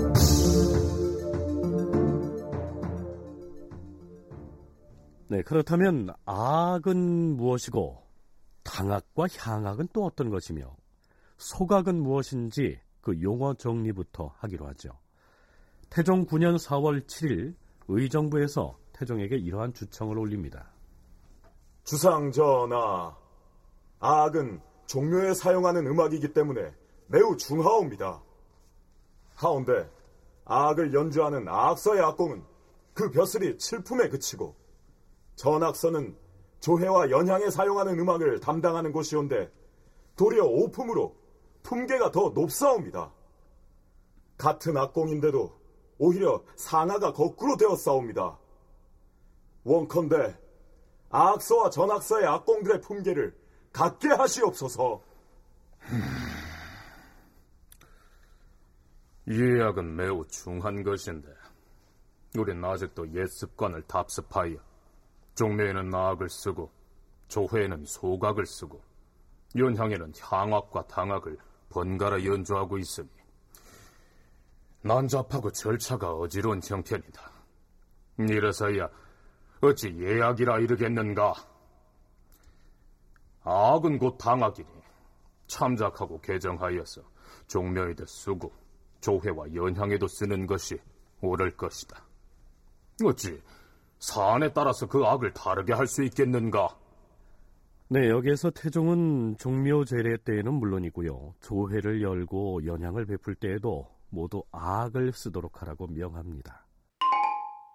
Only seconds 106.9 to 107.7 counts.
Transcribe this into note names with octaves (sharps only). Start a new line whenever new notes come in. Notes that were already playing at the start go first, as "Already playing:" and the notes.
C6
G#5
A5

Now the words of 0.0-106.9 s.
네, 그렇다면 악은 무엇이고 당악과 향악은 또 어떤 것이며 소각은 무엇인지 그 용어 정리부터 하기로 하죠. 태종 9년 4월 7일 의정부에서 태종에게 이러한 주청을 올립니다. 주상 전하, 악은 종묘에 사용하는 음악이기 때문에 매우 중하옵니다. 하온데 악을 연주하는 악서의 악공은 그 벼슬이 칠품에 그치고 전악서는 조회와 연향에 사용하는 음악을 담당하는 곳이온데 도리어 오품으로 품계가 더 높사옵니다. 같은 악공인데도 오히려 상하가 거꾸로 되었사옵니다. 원컨대 악서와 전악서의 악공들의 품계를 갖게 하시옵소서. 예약은 매우 중한 것인데 우린 아직도 옛 습관을 답습하여 종묘에는 나악을 쓰고 조회에는 소각을 쓰고 연향에는 향악과 당악을 번갈아 연주하고 있으니 난잡하고 절차가 어지러운 형편이다. 이래서야 어찌 예약이라 이르겠는가? 악은 곧 당악이니 참작하고 개정하여서 종묘에도 쓰고 조회와 연향에도 쓰는 것이 옳을 것이다. 어찌 사안에 따라서 그 악을 다르게 할 수 있겠는가? 네, 여기에서 태종은 종묘 제례 때에는 물론이고요. 조회를 열고 연향을 베풀 때에도 모두 악을 쓰도록 하라고 명합니다.